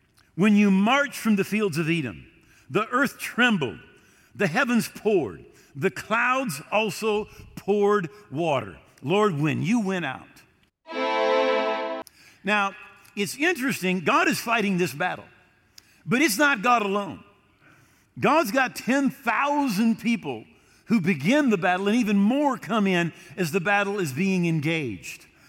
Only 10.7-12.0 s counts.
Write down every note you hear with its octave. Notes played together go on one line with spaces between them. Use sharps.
A3 C4 E4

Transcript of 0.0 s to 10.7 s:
when you marched from the fields of Edom, the earth trembled the heavens poured, the clouds also poured water. Lord, when you went out.